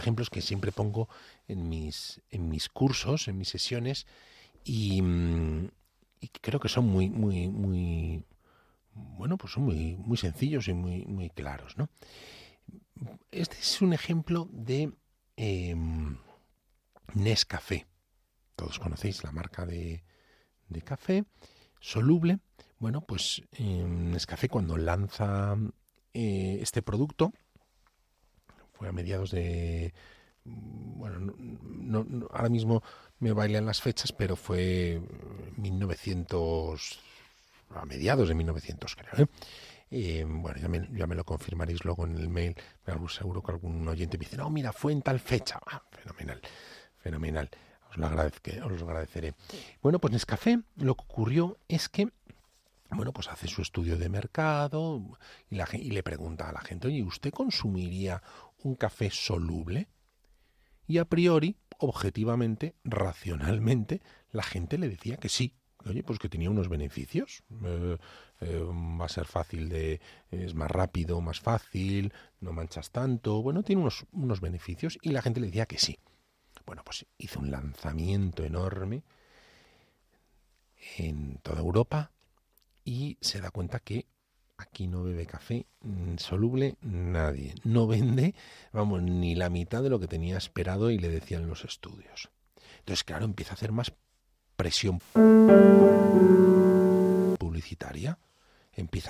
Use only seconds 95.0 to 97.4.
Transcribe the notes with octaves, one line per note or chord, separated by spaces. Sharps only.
A3
G3
G3
F#3